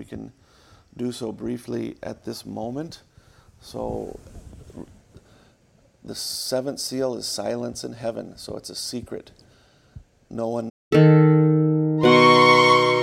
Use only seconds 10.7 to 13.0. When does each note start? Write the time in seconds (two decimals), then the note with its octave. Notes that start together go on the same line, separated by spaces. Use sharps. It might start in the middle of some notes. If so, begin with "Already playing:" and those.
10.92 D#3 A4
12.03 B2 F#5 A#5 C6 C#6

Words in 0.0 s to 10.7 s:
we can do so briefly at this moment. So, the seventh seal is silence in heaven, so it's a secret. No one